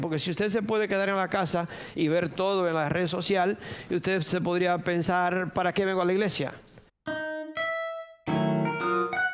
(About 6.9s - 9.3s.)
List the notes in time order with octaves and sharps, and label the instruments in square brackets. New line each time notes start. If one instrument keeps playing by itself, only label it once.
[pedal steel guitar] D#4
E5
D#3 F#3 A3 C#4 E4
A#4
F#3 F4 A#4 D#6 F6
F#5 F#6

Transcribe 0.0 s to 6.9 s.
Porque si usted se puede quedar en la casa y ver todo en la red social, usted se podría pensar, ¿para qué vengo a la iglesia?